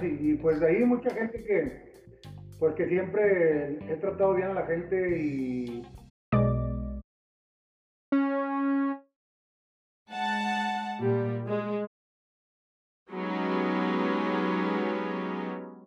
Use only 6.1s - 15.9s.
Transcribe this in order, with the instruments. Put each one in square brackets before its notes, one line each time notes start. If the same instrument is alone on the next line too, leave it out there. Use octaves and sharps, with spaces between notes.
[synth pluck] B1 B2 G#3 D5 D#5 D6
[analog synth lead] C#4
[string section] G#3 F#5 A5
A#2 G3
G#3
[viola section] F#3 G#3 B3 C#4 D#4 G4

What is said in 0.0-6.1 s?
Y, pues de ahí mucha gente que, pues que siempre he tratado bien a la gente y